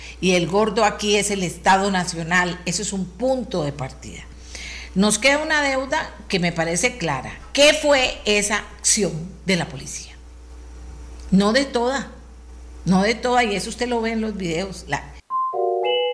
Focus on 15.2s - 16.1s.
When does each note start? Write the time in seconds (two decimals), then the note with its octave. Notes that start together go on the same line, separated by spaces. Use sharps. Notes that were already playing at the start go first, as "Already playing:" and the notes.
15.30 C6
15.53 F#4 G4 A#4 D5 F5 F#5
15.82 B4 G#5 C7 E7 F#7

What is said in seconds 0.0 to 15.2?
Y el gordo aquí es el Estado Nacional, eso es un punto de partida. Nos queda una deuda que me parece clara. ¿Qué fue esa acción de la policía? No de toda, no de toda, y eso usted lo ve en los videos,